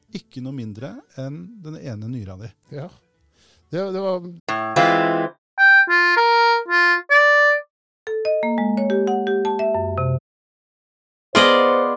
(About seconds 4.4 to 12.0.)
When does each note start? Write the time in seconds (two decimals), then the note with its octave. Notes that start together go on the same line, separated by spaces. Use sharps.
4.48 A2
4.76 E3 G#3 C4 E4 F4
5.58 G5
5.89 F4
6.17 A#4
6.68 F4
7.10 D5
8.07 A4
8.25 D#5
8.43 A#3
8.58 G#3
8.77 C#5
8.90 G4
9.07 F#5
9.27 G4
9.45 A5
9.59 E5
9.74 F#2
9.98 C3
11.35 B3 F4 G#4 C5 D5 D#5 F#5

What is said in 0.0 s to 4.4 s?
ikke noe mindre enn den ene nyra di. Ja. Det, det var,